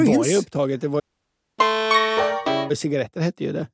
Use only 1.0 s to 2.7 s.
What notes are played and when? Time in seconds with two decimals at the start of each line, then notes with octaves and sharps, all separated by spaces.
1.60 A3 C6
1.91 C#6 A#6
2.17 A#4 D5 G5
2.46 C#3 G3 E4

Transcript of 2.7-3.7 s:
ju cigaretter hette ju det.